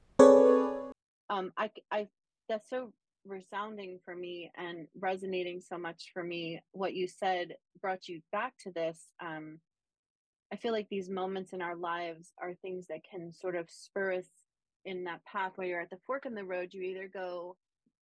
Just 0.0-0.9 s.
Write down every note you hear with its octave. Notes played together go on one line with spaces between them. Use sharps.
C4 G#4 A4 B4 C#5 D5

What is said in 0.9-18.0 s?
um i i that's so resounding for me and resonating so much for me. What you said brought you back to this um i feel like these moments in our lives are things that can sort of spur us in that path. Where you're at the fork in the road you either go